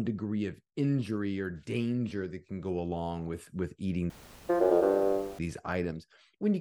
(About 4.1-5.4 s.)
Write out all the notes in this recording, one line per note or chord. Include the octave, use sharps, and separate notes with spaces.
F3
F#2
F2
G2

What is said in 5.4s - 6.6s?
these items. When you